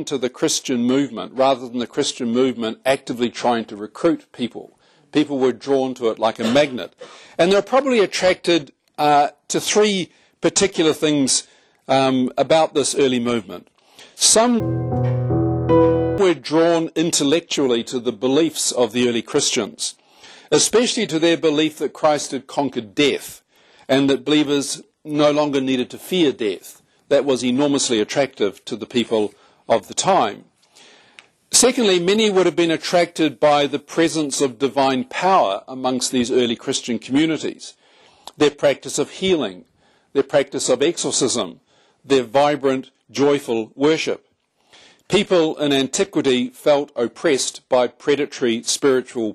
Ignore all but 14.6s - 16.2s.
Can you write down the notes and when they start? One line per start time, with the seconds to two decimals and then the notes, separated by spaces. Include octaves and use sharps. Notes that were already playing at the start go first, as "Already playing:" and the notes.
Already playing: E2 B2 C5
14.92 B2
15.30 E2
15.69 E3 B4